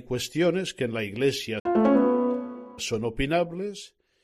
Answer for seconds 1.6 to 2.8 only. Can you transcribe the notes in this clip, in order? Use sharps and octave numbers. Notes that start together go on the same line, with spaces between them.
F4
A3
C#4
B3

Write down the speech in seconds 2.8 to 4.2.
son opinables